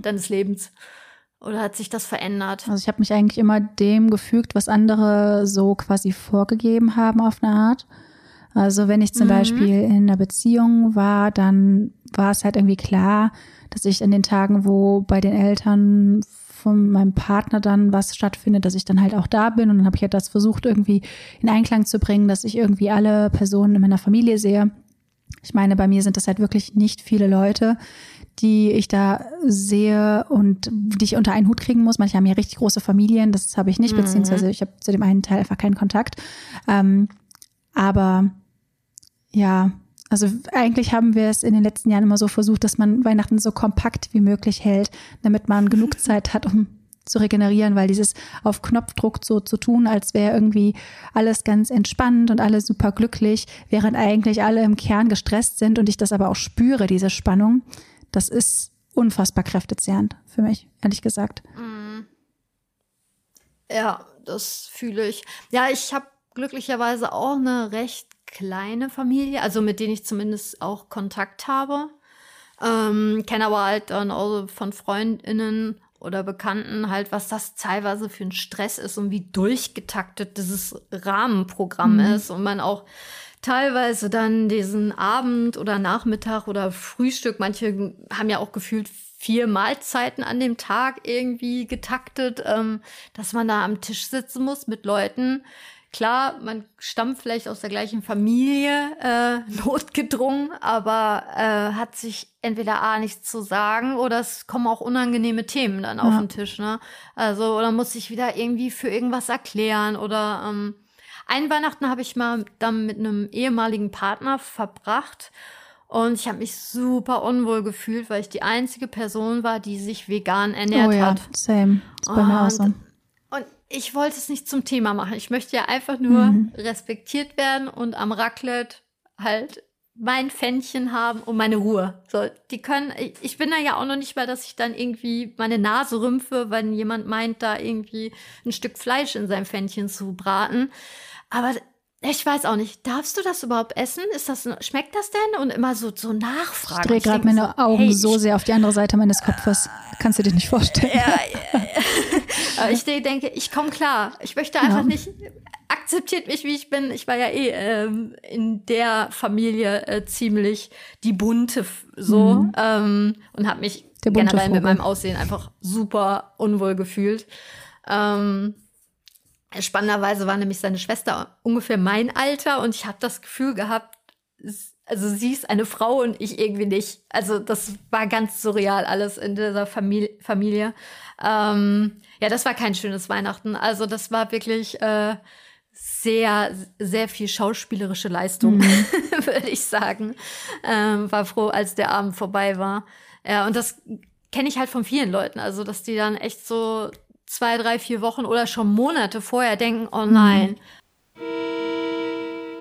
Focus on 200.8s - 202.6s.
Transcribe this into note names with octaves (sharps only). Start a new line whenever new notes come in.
E4 A#4